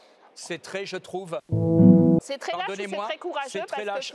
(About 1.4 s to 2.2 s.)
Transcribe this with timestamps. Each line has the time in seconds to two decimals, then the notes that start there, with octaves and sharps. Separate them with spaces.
1.52 A2 E3
1.79 F#3 B3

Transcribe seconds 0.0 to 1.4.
C'est très, je trouve.